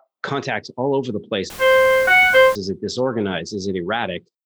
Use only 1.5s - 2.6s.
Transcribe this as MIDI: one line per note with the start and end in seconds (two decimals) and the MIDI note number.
1.60 2.02 72
2.07 2.29 78
2.34 2.48 72